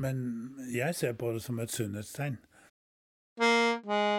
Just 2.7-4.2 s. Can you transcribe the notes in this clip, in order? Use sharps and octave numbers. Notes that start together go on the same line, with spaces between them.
A#3
G#3